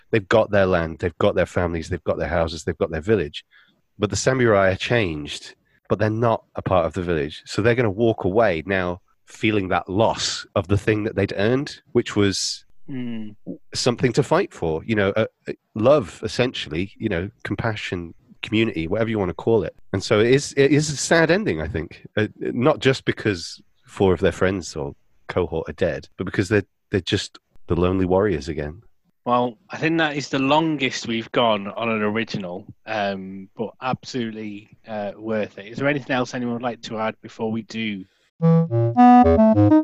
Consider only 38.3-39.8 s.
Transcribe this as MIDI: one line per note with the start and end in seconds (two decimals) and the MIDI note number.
38.42 38.61 52
38.69 38.88 46
38.97 39.23 59
39.24 39.33 40
39.37 39.53 57
39.54 39.69 44
39.70 39.78 63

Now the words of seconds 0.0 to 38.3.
They've got their land, they've got their families, they've got their houses, they've got their village. But the samurai are changed, but they're not a part of the village. So they're going to walk away now feeling that loss of the thing that they'd earned, which was Mm. something to fight for. You know, uh, uh, love, essentially. You know, compassion, community, whatever you want to call it. And so it is. It is a sad ending. I think, uh, not just because four of their friends or cohort are dead, but because they're they're just the lonely warriors again. Well i think that is the longest we've gone on an original um, but absolutely uh, worth it. Is there anything else anyone would like to add before we do